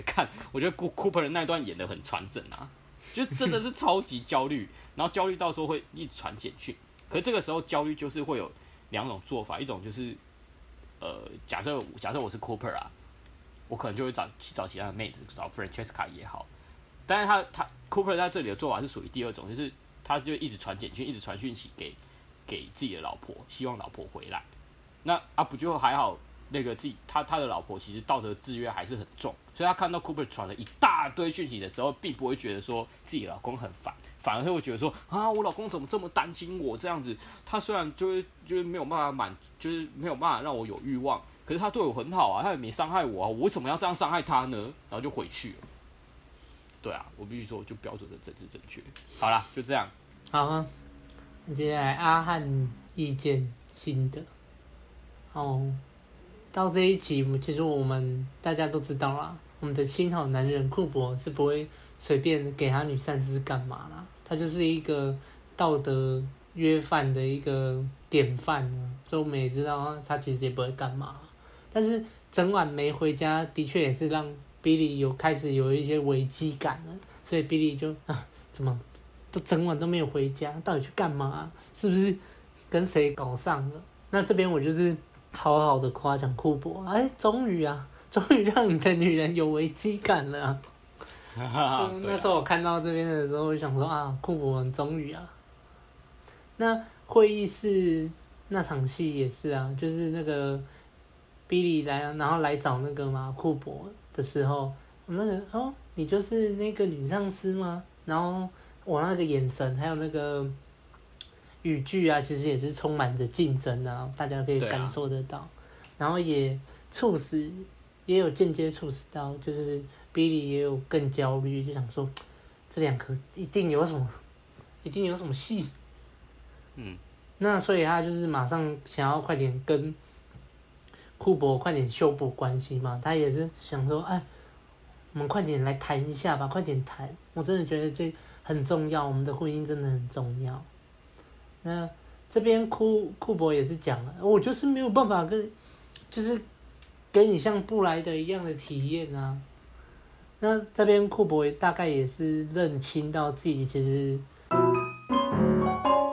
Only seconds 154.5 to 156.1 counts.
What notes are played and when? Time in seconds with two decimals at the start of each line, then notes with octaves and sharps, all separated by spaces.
154.51 B2 F3 E4 B5 E6
154.74 D#6 D#7
155.09 B3 C#4 C6 G7
155.32 D2 G#2 F#3
155.62 F#5 C#6
155.84 C#4 D5 G#5 C6 F7